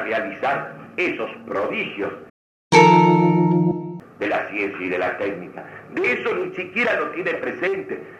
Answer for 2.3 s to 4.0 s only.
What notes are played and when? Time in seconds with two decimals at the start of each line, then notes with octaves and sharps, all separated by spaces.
2.72 D#3 F3 A4 A#4 A#5